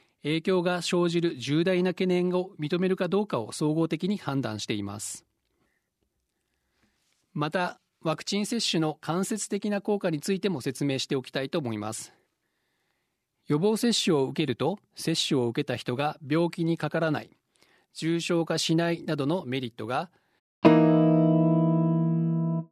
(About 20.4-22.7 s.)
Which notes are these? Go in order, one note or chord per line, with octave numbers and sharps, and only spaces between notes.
E3 A#3 D#4 E4